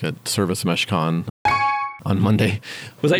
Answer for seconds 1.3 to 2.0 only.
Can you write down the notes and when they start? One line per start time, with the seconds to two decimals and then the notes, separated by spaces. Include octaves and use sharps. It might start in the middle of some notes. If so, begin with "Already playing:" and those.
1.45 G#5
1.48 C#7
1.51 C#6